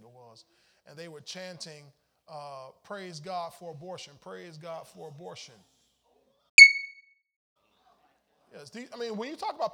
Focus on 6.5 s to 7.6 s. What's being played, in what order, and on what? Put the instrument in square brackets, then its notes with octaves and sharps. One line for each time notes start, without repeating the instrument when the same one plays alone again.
[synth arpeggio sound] C#7